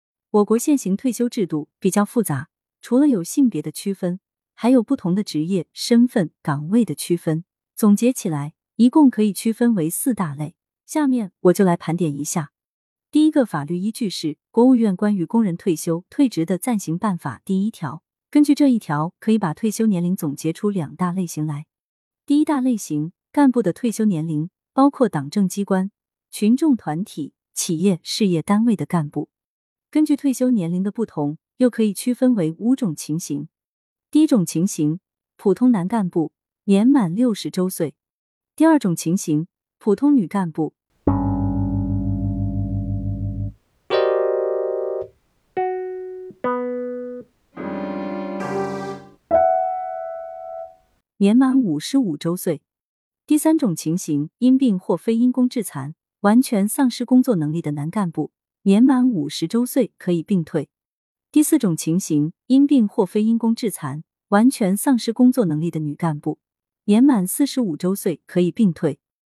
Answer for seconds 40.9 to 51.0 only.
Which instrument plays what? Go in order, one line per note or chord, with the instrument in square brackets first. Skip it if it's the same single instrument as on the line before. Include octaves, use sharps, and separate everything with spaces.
[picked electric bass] G#1 G2 C#4
[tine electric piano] F#4 G4 A#4 C5 D5 D#5
[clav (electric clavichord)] F#4
B3
[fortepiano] F2 D#3 G#3 [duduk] G3 [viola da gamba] C#4 D4 F4
[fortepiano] F#2 C#3 [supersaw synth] G4
[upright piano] E5 F#5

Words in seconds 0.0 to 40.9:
我国现行退休制度比较复杂，除了有性别的区分，还有不同的职业、身份、岗位的区分。总结起来，一共可以区分为四大类。下面我就来盘点一下。第一个法律依据是国务院关于工人退休退职的暂行办法第一条。根据这一条，可以把退休年龄总结出两大类型来。第一大类型，干部的退休年龄包括党政机关、群众团体、企业事业单位的干部。根据退休年龄的不同，又可以区分为五种情形。第一种情形，普通男干部年满六十周岁；第二种情形，普通女干部